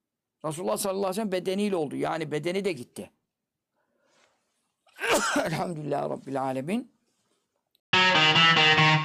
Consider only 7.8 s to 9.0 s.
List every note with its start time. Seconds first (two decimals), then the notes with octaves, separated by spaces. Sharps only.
7.94 F#3
8.16 D#3
8.36 E3
8.57 D#3
8.78 D#3